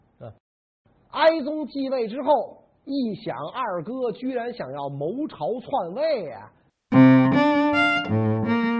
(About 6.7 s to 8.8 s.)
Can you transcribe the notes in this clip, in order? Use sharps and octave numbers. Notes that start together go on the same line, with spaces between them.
C3
D4
F5
A2
A#3